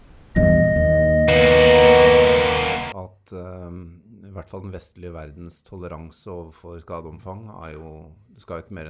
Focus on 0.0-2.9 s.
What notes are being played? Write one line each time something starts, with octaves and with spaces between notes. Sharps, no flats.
A#1 E2 G2 D#5
D#2
A#3 B3 F#4